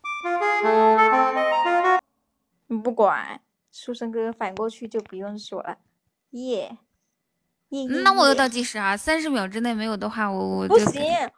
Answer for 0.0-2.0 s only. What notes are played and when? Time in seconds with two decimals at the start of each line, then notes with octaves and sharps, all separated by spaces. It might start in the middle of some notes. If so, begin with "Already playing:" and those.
0.04 D6
0.24 F4
0.41 G#4
0.64 A3
0.98 A4
1.12 C4
1.36 D#5
1.52 A#5
1.65 F4
1.84 F#4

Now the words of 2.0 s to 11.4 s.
你不管，书生哥哥反过去就不用说了。耶，耶耶那我要倒计时啊，三十秒之内没有的话，我我就不行，